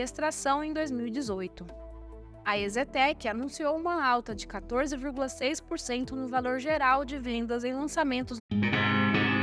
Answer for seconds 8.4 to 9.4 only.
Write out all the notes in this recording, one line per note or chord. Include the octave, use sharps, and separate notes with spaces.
G#2
A#2
G#2 C3
G#2 C3